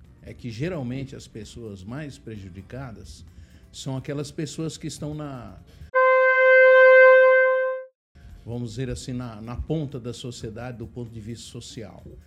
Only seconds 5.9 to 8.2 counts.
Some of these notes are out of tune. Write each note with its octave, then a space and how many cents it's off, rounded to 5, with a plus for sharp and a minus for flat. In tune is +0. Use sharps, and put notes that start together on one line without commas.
C5 -15